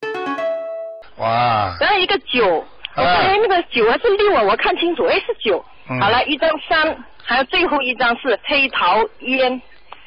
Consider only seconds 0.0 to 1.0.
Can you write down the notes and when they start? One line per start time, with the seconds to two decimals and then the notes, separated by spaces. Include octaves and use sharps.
0.03 A4
0.14 F#4
0.26 C#4
0.38 E5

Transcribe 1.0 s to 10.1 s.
哇，然后一个九，哎那个九还是六啊？我看清楚，哎是九，好了，一张三，还有最后一张是黑桃烟，